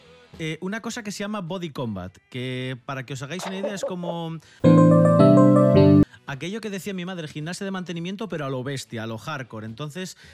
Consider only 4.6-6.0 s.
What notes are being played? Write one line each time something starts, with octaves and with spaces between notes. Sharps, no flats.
A2 E3 B3 D4 C5
C5
D5
D5
C3 G3 B3 D4 E5
C5
D5
G2 D3 G3 D4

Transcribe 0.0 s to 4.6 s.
Eh, una cosa que se llama Body Combat, que para que os hagáis una idea es como